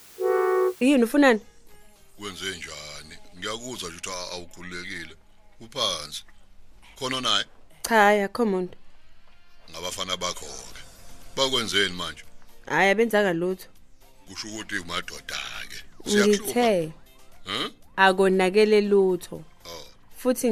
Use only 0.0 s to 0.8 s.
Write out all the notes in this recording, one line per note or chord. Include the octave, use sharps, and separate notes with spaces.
F#4 G4 A4 B4